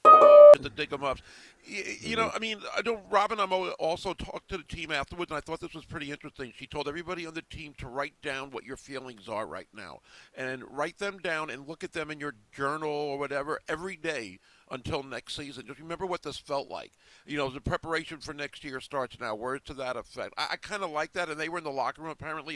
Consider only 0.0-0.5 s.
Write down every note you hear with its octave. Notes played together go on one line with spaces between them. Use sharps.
D#5
F#5
D5